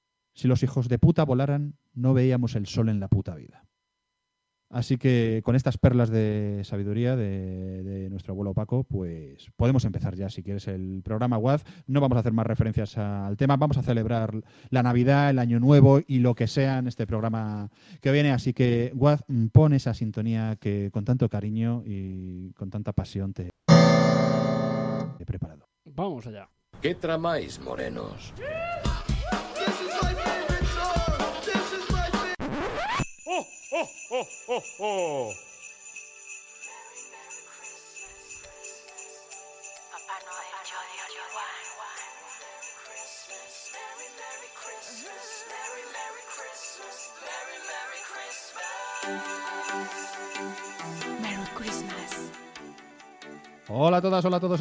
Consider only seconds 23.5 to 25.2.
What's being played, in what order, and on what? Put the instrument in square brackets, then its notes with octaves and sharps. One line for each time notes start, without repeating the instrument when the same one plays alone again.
[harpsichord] E2 A2 C3 C6